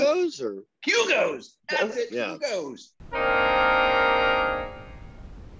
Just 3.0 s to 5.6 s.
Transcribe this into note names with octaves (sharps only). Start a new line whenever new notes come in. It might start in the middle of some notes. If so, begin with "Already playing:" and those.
A#3 C4 D4 D#4 G#4 A#4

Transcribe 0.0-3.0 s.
Hugo's or Hugo's. That's it. Yeah. Hugo's.